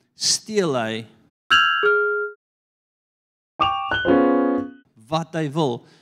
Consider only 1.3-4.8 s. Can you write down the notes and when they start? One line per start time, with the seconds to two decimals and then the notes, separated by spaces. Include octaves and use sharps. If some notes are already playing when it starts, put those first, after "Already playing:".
1.51 E6 F6 G6 G#6 F7 F#7
1.83 G#4 F6
3.59 G5 C#6 D6 E7 F7
3.91 F#6 G7
4.05 B3 C#4 F4 G#4 C5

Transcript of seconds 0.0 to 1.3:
steel hy